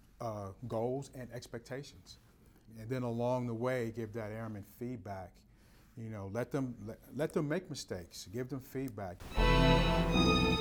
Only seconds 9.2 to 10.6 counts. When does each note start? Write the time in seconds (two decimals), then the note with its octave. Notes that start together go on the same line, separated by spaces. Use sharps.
9.37 F1 F2 C3 E3 A3 B4 E6
10.14 B1 F2 E3 A4 D#6